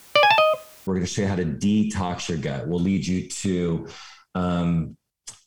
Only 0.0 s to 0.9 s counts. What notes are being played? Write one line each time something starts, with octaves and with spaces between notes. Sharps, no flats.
D5
G#5
A5
D#5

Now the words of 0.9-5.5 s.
We're going to show you how to detox your gut. We'll lead you to um,